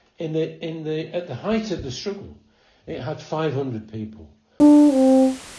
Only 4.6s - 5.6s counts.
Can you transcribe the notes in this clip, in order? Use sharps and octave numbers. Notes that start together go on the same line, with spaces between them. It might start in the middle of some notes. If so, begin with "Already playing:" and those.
Already playing: D4
C4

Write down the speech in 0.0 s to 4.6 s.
in the, in the, at the height of the struggle, it had 500 people